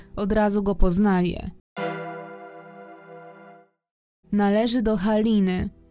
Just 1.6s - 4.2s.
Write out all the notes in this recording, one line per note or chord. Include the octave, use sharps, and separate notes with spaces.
E3 G3 B4 F5